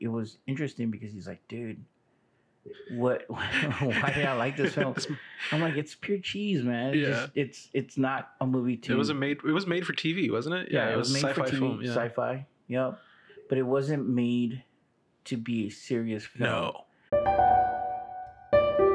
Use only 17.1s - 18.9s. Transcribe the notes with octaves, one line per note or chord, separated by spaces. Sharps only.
D5
G5
F#5
F#5
D5
G4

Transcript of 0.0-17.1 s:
it was interesting because he's like, dude, what? why did I like this film? I'm like, it's pure cheese, man. It's Yeah. just- it's it's not a movie to It was a made. It was made for TV, wasn't it? yeah, it was, made for TV, film. Yeah. sci-fi. Yep, but it wasn't made to be a serious film. No.